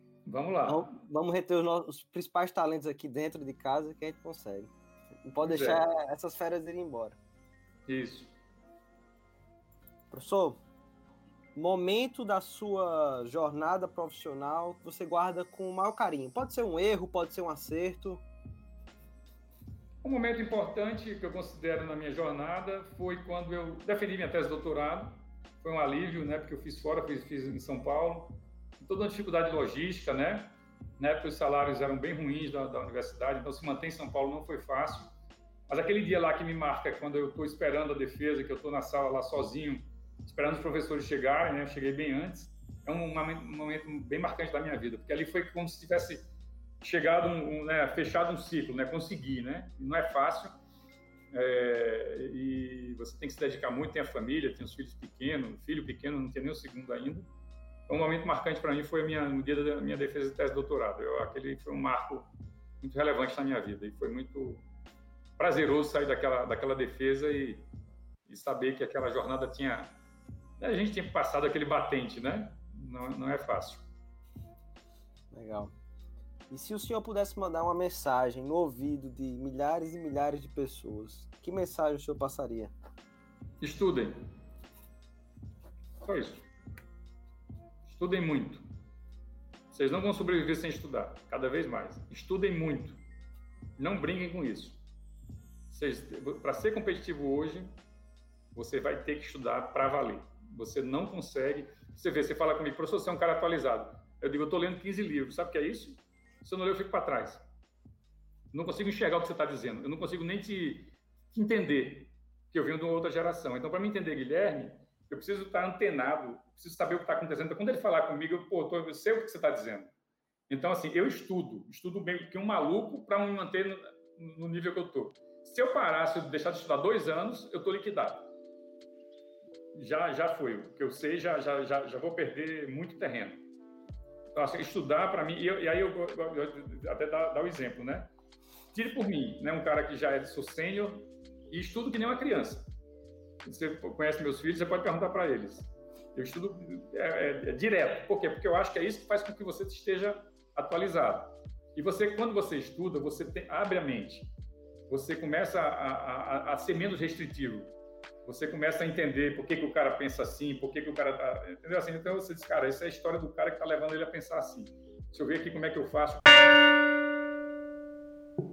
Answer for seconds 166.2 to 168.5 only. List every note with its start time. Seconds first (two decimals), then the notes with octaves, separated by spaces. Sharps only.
166.26 D4 C#5 A#5